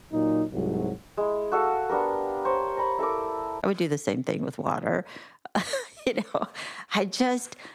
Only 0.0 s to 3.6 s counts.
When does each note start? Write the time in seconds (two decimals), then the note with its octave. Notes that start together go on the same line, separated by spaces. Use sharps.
0.13 A#2 F#3 D#4
0.53 C2 G#2 F#3
1.17 G#3 E4
1.52 F#4 A4 F5
1.89 B3 D4 G4 A#4
2.45 C5 C#5 A#5
2.77 A#5 B5 C#6
2.98 E4 A4 A#4 D6